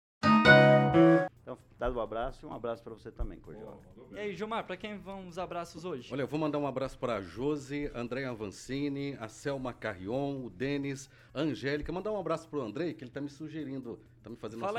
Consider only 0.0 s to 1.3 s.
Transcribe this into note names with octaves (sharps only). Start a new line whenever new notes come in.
A3 D#4
C#2 B4 D#5 F#5
E3 C#5